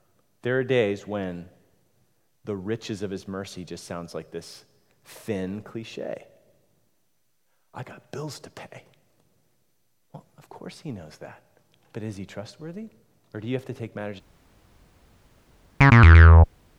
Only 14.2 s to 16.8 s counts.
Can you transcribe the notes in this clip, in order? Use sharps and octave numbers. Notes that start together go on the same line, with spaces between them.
C#3
A#2
E2
E2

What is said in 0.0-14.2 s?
there are days when the riches of His mercy just sounds like this thin cliche. I got bills to pay. Well, of course he knows that. But is he trustworthy? Or do you have to take matters